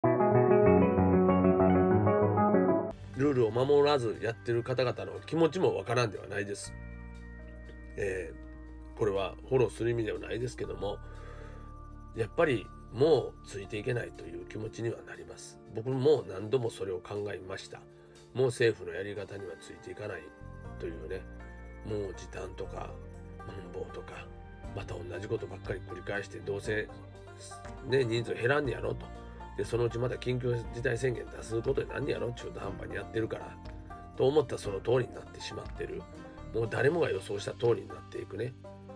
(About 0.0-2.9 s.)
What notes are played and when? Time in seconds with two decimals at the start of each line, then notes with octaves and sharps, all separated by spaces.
0.04 B2 E4
0.20 G#3 G#4
0.35 B2 F#4
0.51 G#3
0.66 F#2 F#4
0.81 F#3 B4
0.98 F#2
1.13 F#3
1.28 F#2 C#5
1.44 F#3 E5
1.60 F#2 E5
1.70 F#5
1.75 F#3
1.91 G#2 F#5
2.06 G#3 C#5
2.22 G#2 B4
2.37 G#3 G#4
2.54 F#3 C#4
2.68 E4